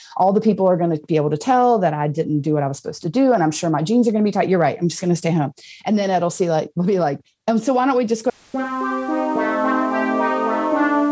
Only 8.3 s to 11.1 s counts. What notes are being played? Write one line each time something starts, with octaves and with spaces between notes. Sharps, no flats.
C4
G4
D#4
A3
C4
G4
D#4
A3
D4